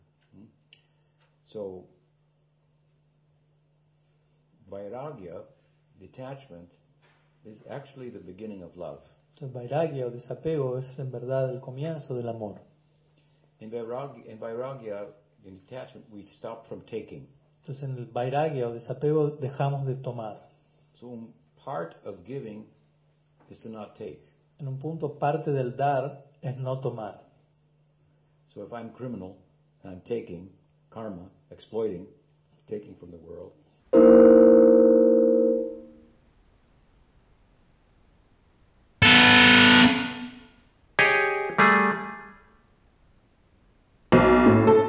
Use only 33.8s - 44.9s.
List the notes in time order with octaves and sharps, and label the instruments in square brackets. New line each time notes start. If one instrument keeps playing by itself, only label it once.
[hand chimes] A#3 D#4 E4 A#4 C5
[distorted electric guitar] B3 A4
[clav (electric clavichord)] G4 G#4 C#5 D#5
G3 A3 G#4
[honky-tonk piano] B1
A2
A4